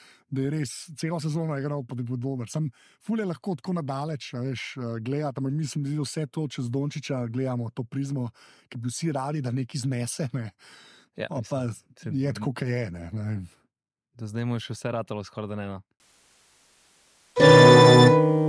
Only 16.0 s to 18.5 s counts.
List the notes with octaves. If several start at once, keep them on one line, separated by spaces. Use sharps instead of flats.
B2 D#3 C#4 D4 B4 A6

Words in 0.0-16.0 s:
Da je res celo sezono igral pod dober. Sem fulje lahko tako nadaleč, a veš, eh, gledati, ampak mislim, da vse to čez Dončiča gledamo, to prizmo, ki bi vsi radi, da nekaj znese. Ne. Ja, Pa, pa mislim, je tako, kot je. Ne, ne. Do zdaj mu je še vse ratalo skoraj da ne.